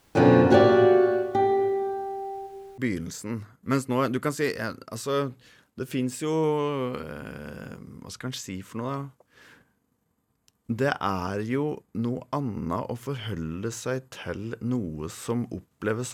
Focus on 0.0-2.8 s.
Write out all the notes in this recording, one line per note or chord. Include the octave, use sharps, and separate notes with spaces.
F#2 B2 D3 F3 B3 C4
E4 F#4 G4 B4 D5 F5
G4